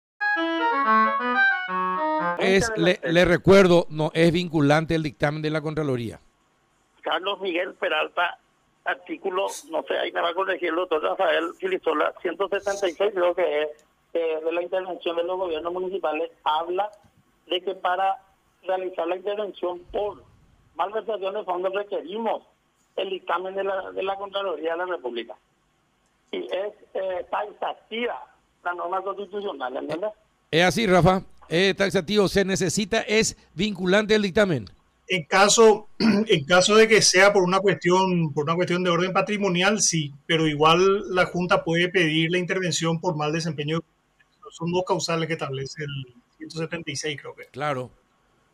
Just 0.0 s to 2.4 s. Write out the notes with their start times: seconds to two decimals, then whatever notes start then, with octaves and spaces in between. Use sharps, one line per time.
0.21 G#5
0.37 E4
0.59 A#4
0.72 C#4
0.84 A3
1.06 C#5
1.19 B3
1.34 G5
1.50 F#5
1.68 F#3
1.97 D#4
2.19 F3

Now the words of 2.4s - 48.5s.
es, le, recuerdo, no es vinculante el dictamen de la Contraloría. Carlos Miguel Peralta, artículo, no sé, ahí me va a corregir el doctor Rafael Filisola, 176 creo que es, eh, de la intervención de los gobiernos municipales, habla de que para realizar la intervención por malversación de fondos requerimos el dictamen de la, de la Contraloría de la República. Y es eh, taxativa la norma constitucional, ¿entiendes? Es así, Rafa. Es taxativo. Se necesita, es vinculante el dictamen. En caso, en caso de que sea por una cuestión, por una cuestión de orden patrimonial, sí, pero igual la Junta puede pedir la intervención por mal desempeño. Son dos causales que establece el 176, creo que. Claro.